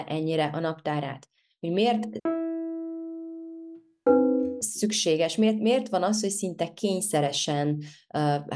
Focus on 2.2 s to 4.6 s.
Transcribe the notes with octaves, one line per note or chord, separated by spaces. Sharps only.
E4
C4 D4 D#4 B4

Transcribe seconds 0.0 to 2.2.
ennyire a naptárát. Hogy miért